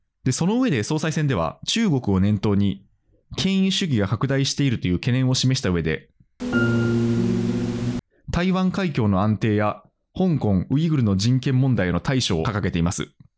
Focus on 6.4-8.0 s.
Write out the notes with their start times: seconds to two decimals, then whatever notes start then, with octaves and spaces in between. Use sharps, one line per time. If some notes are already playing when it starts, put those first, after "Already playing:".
Already playing: G#3 B3
6.53 A#2 F6
6.84 A#2
7.16 F#3
7.48 B3
7.78 B2